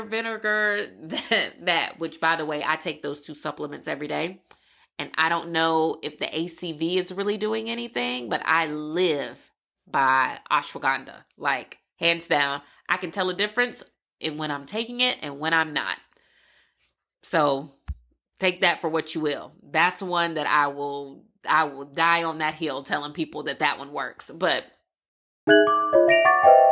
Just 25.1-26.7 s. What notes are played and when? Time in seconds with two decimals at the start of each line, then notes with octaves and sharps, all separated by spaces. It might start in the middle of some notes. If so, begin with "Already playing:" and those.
25.47 D#4 G#4 E5 F#6 G#6 F#7
25.67 D6
25.93 F4 C#5 D#5
26.08 E5 A#6 D7 F7
26.25 F#5 C#6 D6 A6
26.43 B4 C5 D#5 E5 G5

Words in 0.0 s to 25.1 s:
vinegar that, that which by the way, I take those two supplements every day. And I don't know if the ACV is really doing anything, but I live by ashwagandha. Like hands down, I can tell a difference in when I'm taking it and when I'm not. So take that for what you will. That's one that I will I will die on that hill telling people that that one works. But